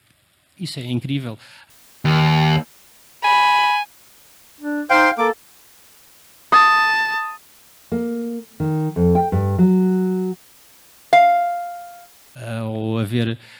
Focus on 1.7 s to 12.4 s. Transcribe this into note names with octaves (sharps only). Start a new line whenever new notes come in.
D#2
G#5 B5
D4
D#4 C5 F5 G5 C6
A#3 A4 D6
A5 D#6
A#3
D#3
F2
G5
G2
F#3
F5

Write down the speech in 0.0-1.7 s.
Isso é incrível.